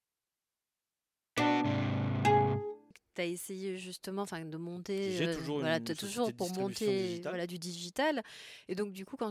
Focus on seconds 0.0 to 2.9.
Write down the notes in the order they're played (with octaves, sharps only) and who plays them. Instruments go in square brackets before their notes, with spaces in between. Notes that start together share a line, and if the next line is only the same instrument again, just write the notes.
[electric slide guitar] B3 F#4 [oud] D4
[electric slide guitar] G#2 C3
[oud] G#4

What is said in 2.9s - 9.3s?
que tu as essayé justement de monter. J'ai toujours, voilà, toujours pour monter voilà, du digital. Et donc, du coup, quand